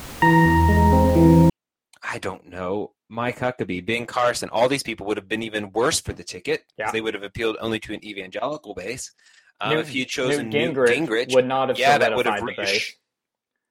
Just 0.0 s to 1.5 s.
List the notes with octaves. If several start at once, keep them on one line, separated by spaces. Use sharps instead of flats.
E3 A#5
E2
G#3
C4
E3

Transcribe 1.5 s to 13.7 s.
I don't know. Mike Huckabee, Ben Carson, all these people would have been even worse for the ticket Yeah. they would have appealed only to an evangelical base. Um, Newt- if had chosen Newt Newt Gingrich, Gingrich, would not have yeah, that would have the reached- base.